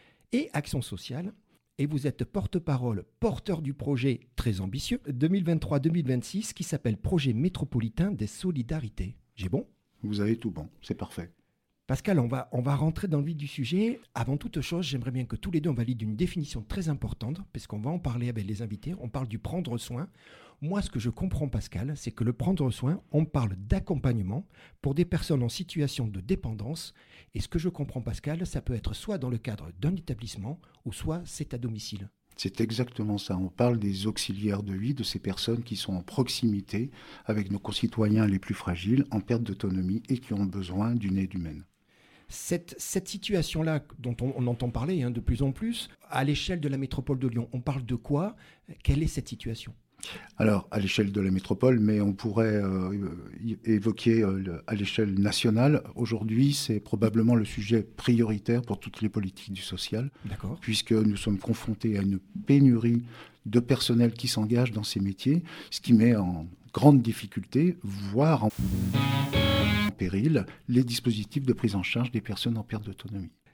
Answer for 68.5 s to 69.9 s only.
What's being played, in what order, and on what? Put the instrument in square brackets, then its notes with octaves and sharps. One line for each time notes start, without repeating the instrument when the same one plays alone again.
[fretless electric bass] B1 G2
F#2 A#2
[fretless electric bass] A2 B3 [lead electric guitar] C#3
[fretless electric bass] E2 G#2 B2 [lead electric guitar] D4 C#5
[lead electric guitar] G#3